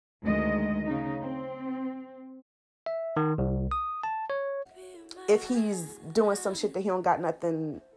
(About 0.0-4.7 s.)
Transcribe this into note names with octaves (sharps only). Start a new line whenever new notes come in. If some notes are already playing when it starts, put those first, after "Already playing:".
D2 D#3 G#3 D#5
C#3 D#4
C4
E5
D#3
C2
D#6
A5
C#5